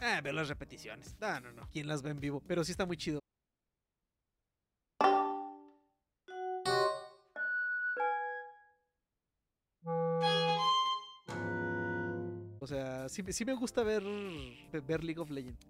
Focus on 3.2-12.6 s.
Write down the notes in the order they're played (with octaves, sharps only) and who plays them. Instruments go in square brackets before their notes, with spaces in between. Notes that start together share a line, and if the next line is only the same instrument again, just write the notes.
[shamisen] D4 G4
[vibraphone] F#4 F#5
[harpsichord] F#4 [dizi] G4 [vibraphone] C#5 D#5 C6
[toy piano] D#5 [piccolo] F#6
[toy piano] B4 G#5 [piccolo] G#6
[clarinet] E3
[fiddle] G#4 G#5
C6
[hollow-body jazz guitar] B1 G#2 [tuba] E2 [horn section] C#3 B4 A#5 [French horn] F3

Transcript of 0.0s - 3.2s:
ah, ver las repeticiones. No, no, no. ¿Quién las ve en vivo? Pero sí está muy chido.